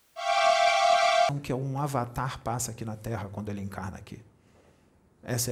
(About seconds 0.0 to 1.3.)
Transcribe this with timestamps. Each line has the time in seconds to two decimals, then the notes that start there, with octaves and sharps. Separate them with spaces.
0.15 E5 F5 G5 C#6 D6